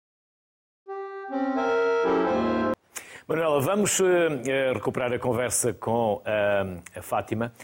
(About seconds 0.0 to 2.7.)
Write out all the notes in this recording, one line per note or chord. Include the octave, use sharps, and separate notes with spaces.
G4
C4 C#4
A#4 E5 G#5
F#3 C#4 E4 G4 A4
D#2 G#2 F4 C5 E5 G#5